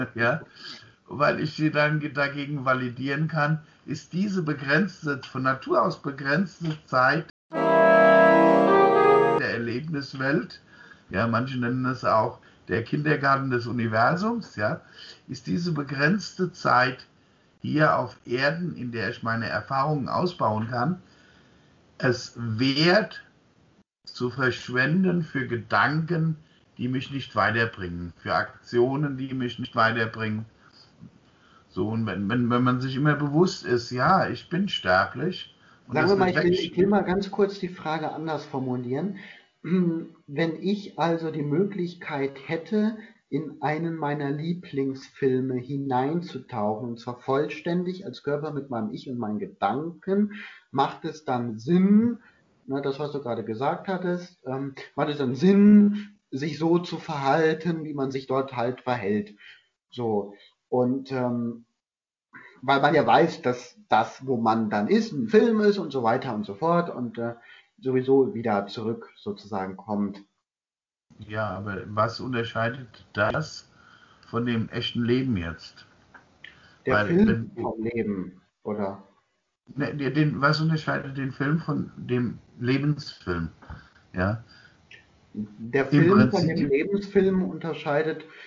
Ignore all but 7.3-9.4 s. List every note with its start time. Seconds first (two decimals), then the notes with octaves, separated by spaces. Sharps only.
7.54 E3 G3 A#3 C#4 E4
8.67 C#3 E3 A#3 G4
8.95 G#4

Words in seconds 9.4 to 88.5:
der Erlebniswelt, ja, manche nennen es auch der Kindergarten des Universums, ja, ist diese begrenzte Zeit hier auf Erden, in der ich meine Erfahrungen ausbauen kann, es wert zu verschwenden für Gedanken, die mich nicht weiterbringen, für Aktionen, die mich nicht weiterbringen. So, und wenn, wenn, wenn man sich immer bewusst ist, ja, ich bin sterblich. Sagen wir mal, ich will, ich will mal ganz kurz die Frage anders formulieren. Wenn ich also die Möglichkeit hätte, in einen meiner Lieblingsfilme hineinzutauchen, und zwar vollständig als Körper mit meinem Ich und meinen Gedanken, macht es dann Sinn, ne, das, was du gerade gesagt hattest, ähm, macht es dann Sinn, sich so zu verhalten, wie man sich dort halt verhält. So. Und ähm, weil man ja weiß, dass das, wo man dann ist, ein Film ist und so weiter und so fort und äh, sowieso wieder zurück sozusagen kommt. Ja, aber was unterscheidet das von dem echten Leben jetzt? Der Weil, Film wenn, vom Leben, oder? Ne, den, was unterscheidet den Film von dem Lebensfilm? Ja. Der Film von dem Lebensfilm unterscheidet,